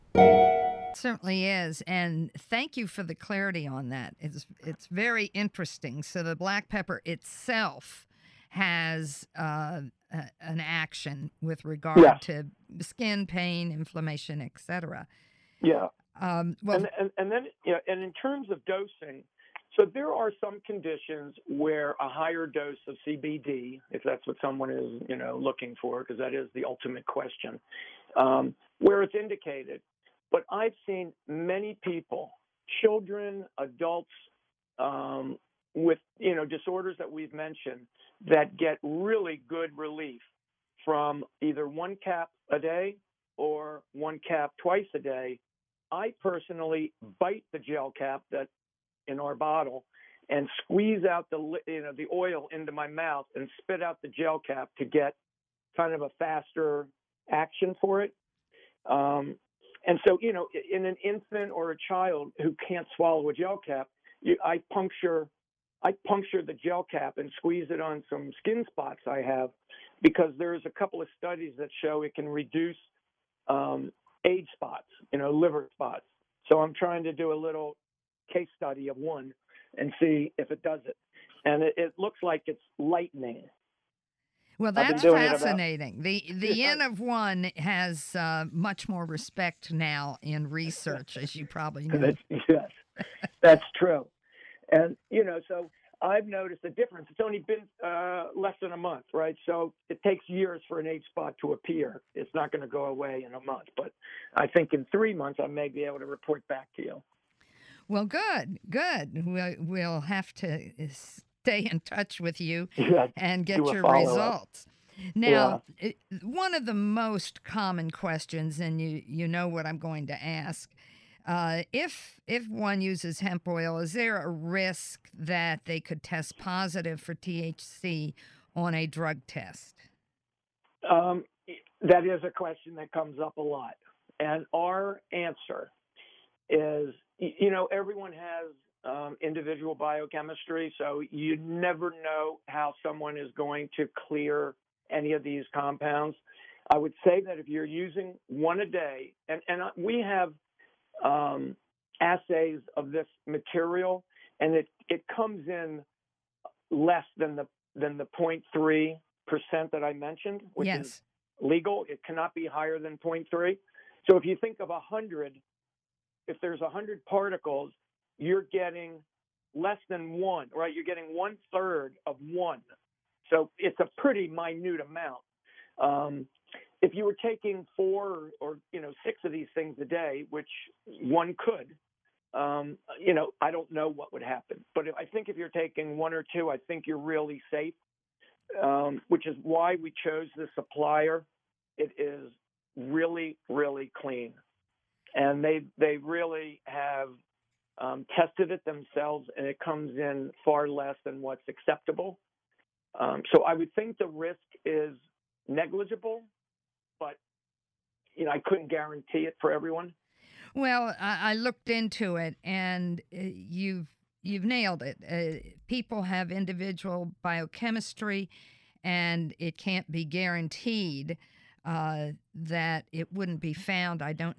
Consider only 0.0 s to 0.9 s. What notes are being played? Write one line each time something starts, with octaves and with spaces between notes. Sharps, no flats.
A#4 E5 F#5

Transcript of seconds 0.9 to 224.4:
certainly is, and thank you for the clarity on that. It's it's very interesting. So the black pepper itself has uh, a, an action with regard Yes. to skin pain, inflammation, etc. Yeah. Um, well, and, and, and then, you know, and in terms of dosing, so there are some conditions where a higher dose of CBD, if that's what someone is, you know, looking for, because that is the ultimate question, um, where it's indicated. But I've seen many people, children, adults, um, with you know disorders that we've mentioned, that get really good relief from either one cap a day or one cap twice a day. I personally bite the gel cap that in our bottle and squeeze out the you know the oil into my mouth and spit out the gel cap to get kind of a faster action for it. Um, and so you know, in an infant or a child who can't swallow a gel cap, you, I puncture I puncture the gel cap and squeeze it on some skin spots I have because there's a couple of studies that show it can reduce um, age spots, you know, liver spots. So I'm trying to do a little case study of one and see if it does it. And it, it looks like it's lightning. well, that's fascinating. the The N of one has uh, much more respect now in research, as you probably know. That's, yes, that's true. And you know, so I've noticed a difference. It's only been uh, less than a month, right? So it takes years for an age spot to appear. It's not going to go away in a month, but I think in three months I may be able to report back to you. Well, good, good. We'll, we'll have to stay in touch with you Yeah, and get your results. Now, it, one of the most common questions, and you you know what I'm going to ask. Uh, if if one uses hemp oil, is there a risk that they could test positive for THC on a drug test? Um, that is a question that comes up a lot. And our answer is you know, everyone has um, individual biochemistry, so you never know how someone is going to clear any of these compounds. I would say that if you're using one a day, and, and uh, we have um, assays of this material, and it, it comes in less than the than the 0.3 percent that I mentioned, which is legal. It cannot be higher than 0.3. So if you think of 100, if there's 100 particles, you're getting less than one, right? You're getting one third of one. So it's a pretty minute amount. Um, if you were taking four or, you know six of these things a day, which one could, um, you know, I don't know what would happen. But I think if you're taking one or two, I think you're really safe. Um, which is why we chose the supplier. It is really, really clean, and they they really have um, tested it themselves, and it comes in far less than what's acceptable. Um, so I would think the risk is negligible, you know I couldn't guarantee it for everyone. Well, I, I looked into it, and uh, you've you've nailed it. Uh, people have individual biochemistry, and it can't be guaranteed uh, that it wouldn't be found. I don't